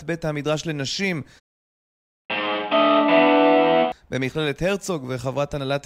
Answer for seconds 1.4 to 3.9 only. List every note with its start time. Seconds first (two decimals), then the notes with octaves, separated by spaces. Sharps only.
2.30 G#2
2.72 A3 D4 D#5 E5
3.09 E3 B3 E5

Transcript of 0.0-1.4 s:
בית המדרש לנשים